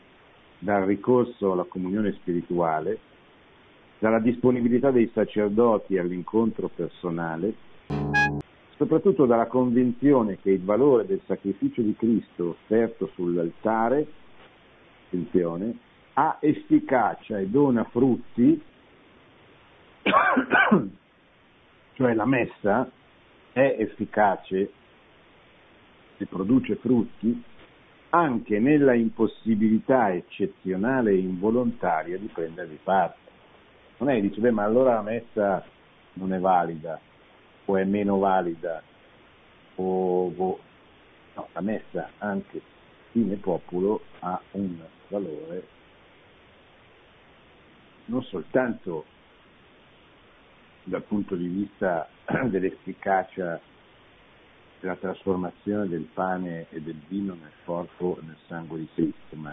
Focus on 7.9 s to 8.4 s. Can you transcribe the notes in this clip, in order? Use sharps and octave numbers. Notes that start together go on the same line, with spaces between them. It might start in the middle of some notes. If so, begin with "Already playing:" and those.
Already playing: D2 D3 G#3
G#5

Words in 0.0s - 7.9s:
dal ricorso alla comunione spirituale, dalla disponibilità dei sacerdoti all'incontro personale,